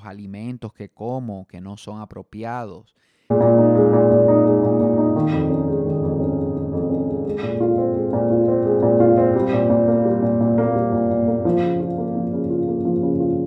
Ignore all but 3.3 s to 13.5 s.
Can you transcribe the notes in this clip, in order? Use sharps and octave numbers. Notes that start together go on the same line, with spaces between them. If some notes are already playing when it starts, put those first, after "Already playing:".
Already playing: A#2 G#3
A#2
D#4
G#3
A#2
A#2
D#4
G#3
A#2
A#2
D#4
D#3
F2
C#4
G#3
D#3
F2
C#4
G#3
D#3
F2
C#4
G#3
G#3
A#2
F4
C4
G#3
A#2
F4
C4
G#3
A#2
F4
C4
G3
A#2
A#2
A#3
G3
A#2
A#2
A#3
G3
A#2
A#2
A#3
F3
C#3
F4
A#3
F3
C#3
F4
A#3
F3
C#3
F4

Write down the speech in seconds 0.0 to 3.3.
alimentos que como que no son apropiados,